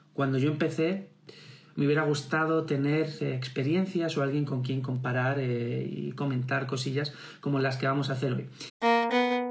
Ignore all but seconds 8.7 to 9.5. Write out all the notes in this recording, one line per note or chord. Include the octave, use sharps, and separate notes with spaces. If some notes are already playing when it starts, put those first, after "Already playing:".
A#3
B3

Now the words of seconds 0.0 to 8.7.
cuando yo empecé, me hubiera gustado tener eh, experiencias o alguien con quien comparar eh, y comentar cosillas como las que vamos a hacer hoy.